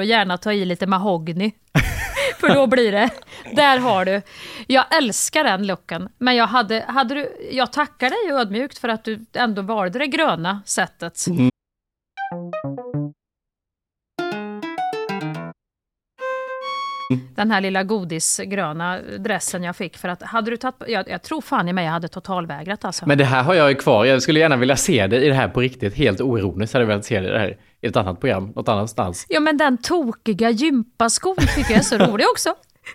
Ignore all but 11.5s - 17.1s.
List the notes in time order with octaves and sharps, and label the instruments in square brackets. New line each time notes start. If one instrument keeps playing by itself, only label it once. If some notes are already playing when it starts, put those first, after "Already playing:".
[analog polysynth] G5
F3
D#5
C#3
B3
D3
[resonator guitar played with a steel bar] F4
G#3
E4
F#5
A4
G3
D#3
E2
[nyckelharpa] C5
C#6